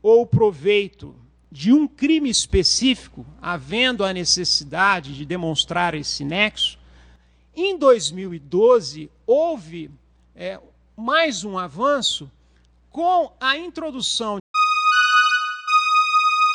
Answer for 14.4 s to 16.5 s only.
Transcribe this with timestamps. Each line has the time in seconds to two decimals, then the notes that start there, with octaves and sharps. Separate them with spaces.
14.54 D#6
14.91 F#6
15.67 D#6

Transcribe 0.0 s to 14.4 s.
ou proveito de um crime específico, havendo a necessidade de demonstrar esse nexo, em 2012 houve é, mais um avanço com a introdução